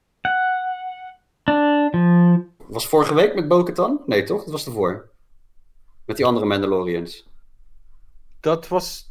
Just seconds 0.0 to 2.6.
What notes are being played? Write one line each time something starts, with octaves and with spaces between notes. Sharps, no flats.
F#5
D4
F3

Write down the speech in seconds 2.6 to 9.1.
Was vorige week met Bo-Katan? Nee, toch? Dat was ervoor. Met die andere Mandalorians. Dat was.